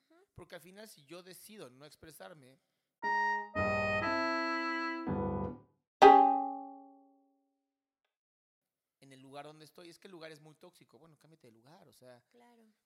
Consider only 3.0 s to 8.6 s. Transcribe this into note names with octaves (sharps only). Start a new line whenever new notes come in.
G#3 A#5
A#1 G2 D#5
C4 E4 E5 A5
D1 G2 B3
C#4 G4 G#4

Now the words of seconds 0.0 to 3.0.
porque al final si yo decido no expresarme